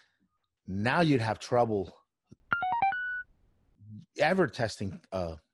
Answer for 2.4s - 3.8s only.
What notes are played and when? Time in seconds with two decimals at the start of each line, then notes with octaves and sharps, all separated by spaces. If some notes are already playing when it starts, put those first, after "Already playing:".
2.53 F6
2.62 F#5
2.72 A#5
2.82 G5
2.92 F#6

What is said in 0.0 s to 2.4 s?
Now you'd have trouble